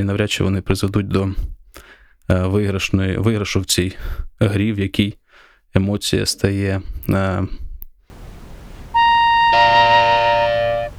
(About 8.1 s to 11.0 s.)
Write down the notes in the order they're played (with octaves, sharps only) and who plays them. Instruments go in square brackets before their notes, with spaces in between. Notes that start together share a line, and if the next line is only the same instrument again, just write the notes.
[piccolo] A#5
[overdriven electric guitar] D5 F5